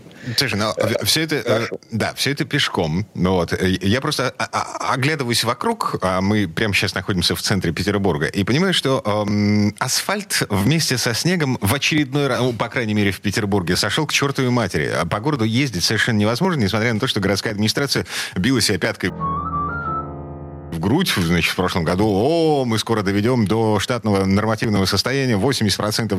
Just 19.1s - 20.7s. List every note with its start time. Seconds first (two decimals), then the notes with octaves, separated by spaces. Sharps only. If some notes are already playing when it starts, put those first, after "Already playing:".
Already playing: E1
19.19 E2 C#3 C#6
19.36 E1 D6
19.45 E6
19.51 E2 C#3 D6
19.68 D2 F6
19.84 C#3 F3 E6